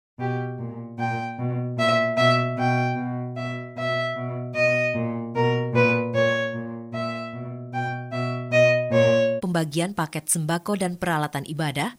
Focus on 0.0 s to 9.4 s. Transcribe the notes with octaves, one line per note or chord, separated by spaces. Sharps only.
B2 G4
A#2
A#2 G5
B2
A#2 E5
B2 E5
B2 G5
B2
B2 E5
B2 E5
B2
B2 D#5
A#2
B2 A#4
A#2 B4
A#2 C#5
A#2
A#2 E5
B2
B2 G5
B2 E5
B2 D#5
A#2 C#5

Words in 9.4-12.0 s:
pembagian paket sembako dan peralatan ibadah